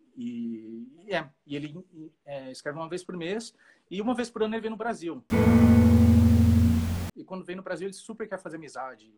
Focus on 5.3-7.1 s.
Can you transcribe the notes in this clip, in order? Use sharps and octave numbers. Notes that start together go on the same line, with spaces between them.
F2 A2 A#3 A4 B4 D#5